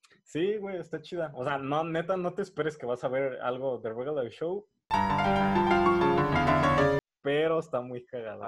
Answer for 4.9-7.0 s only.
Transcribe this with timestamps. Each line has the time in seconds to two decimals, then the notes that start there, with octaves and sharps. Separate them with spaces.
4.91 A5
4.94 G2 A#5
5.09 D3 A5
5.18 F5
5.24 G3 G5
5.36 G5
5.40 G2
5.55 F3 A5
5.67 G5
5.71 F3 F5
5.86 F3 C#6
6.01 C#3 A5
6.17 D3
6.32 E2 F5
6.47 D3 E5
6.63 D3 C#5
6.78 C#3 D5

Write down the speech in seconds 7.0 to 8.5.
pero está muy cagada.